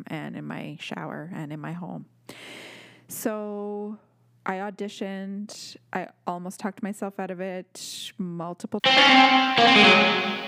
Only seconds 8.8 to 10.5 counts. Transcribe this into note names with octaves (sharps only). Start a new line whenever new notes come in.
C4
C#4
C4
A#3
C4
G#3
F#3